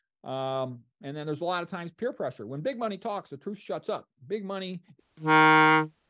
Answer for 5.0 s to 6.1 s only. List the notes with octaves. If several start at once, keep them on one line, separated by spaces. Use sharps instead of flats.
D#3